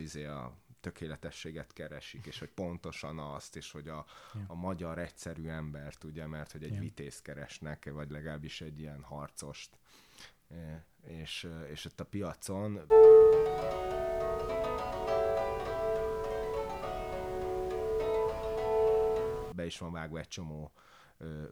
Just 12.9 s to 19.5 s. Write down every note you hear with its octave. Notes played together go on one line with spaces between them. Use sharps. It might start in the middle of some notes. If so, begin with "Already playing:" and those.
Already playing: A3 F#4 A4
D#3
D#3 G4
F#4
F#3 E4
D#4 F#4
A3
D#3
D#4
A3 C4 E4
B3 D#4
A2 B3
D#4 F#4
F#3 E4 G4
A2 G4 B4
F#4
A2 E4 G4
A2
F#3
C5
B4
F#3 A4
G4
A2 D#4 F#4
F#3
A2
A2
A3 B3 D#4
B3
A2 A3 C4
A3
A3 B3
F#3
B2